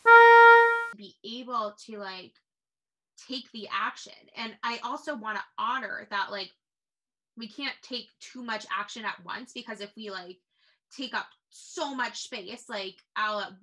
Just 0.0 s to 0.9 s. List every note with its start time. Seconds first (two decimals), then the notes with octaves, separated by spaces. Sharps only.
0.07 A#4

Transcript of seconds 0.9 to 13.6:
be able to like take the action. And I also want to honor that like we can't take too much action at once because if we like take up so much space like all at